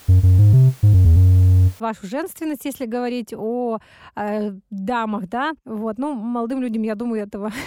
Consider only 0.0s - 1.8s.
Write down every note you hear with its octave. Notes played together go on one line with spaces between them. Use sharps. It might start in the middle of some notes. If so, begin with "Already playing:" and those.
F#2
F#2
G#2
C3
G#2
F#2
E2
F#2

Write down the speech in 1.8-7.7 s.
вашу женственность, если говорить о э, дамах, да. Вот, ну, молодым людям, я думаю, этого